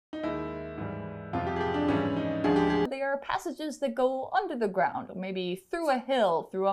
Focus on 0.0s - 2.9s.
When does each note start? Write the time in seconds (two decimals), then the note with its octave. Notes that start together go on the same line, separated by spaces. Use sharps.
0.13 D#4
0.23 D#2 D#3 G#3 E4
0.78 G#2 E3 G3
1.33 F2 C3 F3 F4
1.46 G4
1.56 G#4
1.61 G4
1.74 D4
1.88 G#2 E3 G3 C#4
2.16 D#4
2.44 D2 D3 F3 G#3 G#4
2.56 G4
2.70 G#4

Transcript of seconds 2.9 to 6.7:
They are passages that go under the ground, or maybe through a hill, through a